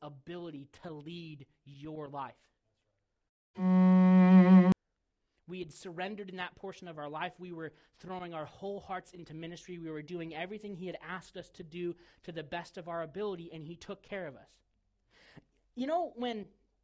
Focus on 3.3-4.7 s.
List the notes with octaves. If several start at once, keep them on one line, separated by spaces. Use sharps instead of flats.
F#3